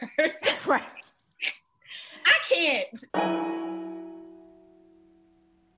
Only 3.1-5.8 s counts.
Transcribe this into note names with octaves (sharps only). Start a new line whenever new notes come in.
F#3 E4 G#5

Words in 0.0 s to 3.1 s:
person, Right. I can't.